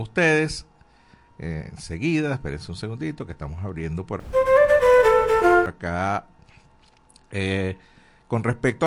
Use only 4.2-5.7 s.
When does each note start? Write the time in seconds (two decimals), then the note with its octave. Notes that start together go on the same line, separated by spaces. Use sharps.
4.33 C5
4.46 C5
4.57 D5
4.68 D5
4.81 B4
5.04 A4
5.28 A4
5.43 F4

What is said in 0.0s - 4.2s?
ustedes eh, enseguida. Espérense un segundito que estamos abriendo por